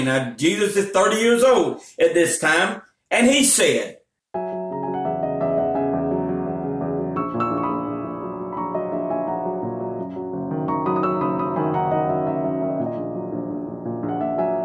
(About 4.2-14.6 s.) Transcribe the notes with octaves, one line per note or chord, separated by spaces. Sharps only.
F#3 E5 G#5
F#3
C#3 A#5
F#3 G#5
F#5
E2 E5
C#3 D#5
E2 E5
E2 D#5 F#5
C#3 E5 G#5
E2
F#3
F#3
E2
C#3
E2
F#3
A#1 C#6 E6
A#2
C#6 E6
A#1
C#6
B5 D#6
A#1
A#1
A#1
F#3
F#3
B5
A#1 A#5 C#6
F#3 D#5
A#1 E5
A#1 E5 G#5
A#1 F#5 A#5
F#3
A#2
F#3
F#2
F#3
F#1
D#3
D#3 A#5 C#6
F#3 B5 D#6
D#6
F#3 C#6 E6
F#1 B5 D#6
F#2 B5 D#6
D#3 G#5 B5
D#3 F#5 A#5
D#3 D#5 F#5
F#3 E5
F#2 E5
F#2 E5
D#3 E5
D#5
A#2
D#5
A#1
F#3
A#1
A#1
A#1
A#2
A#1
F#5
A#1 E5
F#3 E5 G#5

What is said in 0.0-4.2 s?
Now, Jesus is 30 years old at this time. And he said,